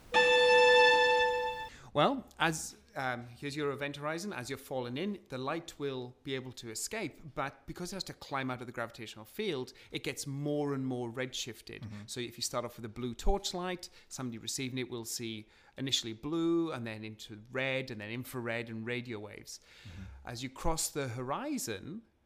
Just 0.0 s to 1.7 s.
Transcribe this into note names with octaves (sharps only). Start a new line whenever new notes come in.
B4 A5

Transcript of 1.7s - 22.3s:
Well, as um, here's your event horizon. As you're falling in, the light will be able to escape, but because it has to climb out of the gravitational field, it gets more and more redshifted. So if you start off with a blue torchlight, somebody receiving it will see initially blue, and then into red, and then infrared and radio waves. As you cross the horizon,